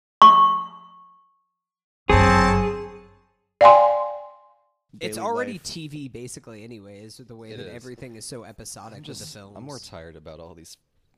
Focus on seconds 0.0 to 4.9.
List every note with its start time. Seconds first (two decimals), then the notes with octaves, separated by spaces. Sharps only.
0.22 C#6
2.10 G1 F#2 D3 C4 G#4 C#5 A5
3.61 D5 F5 G5 G#5 C6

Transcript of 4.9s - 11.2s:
it's daily already life. tv basically anyways with the way It that is. everything is so episodic with the films I'm more tired about all these.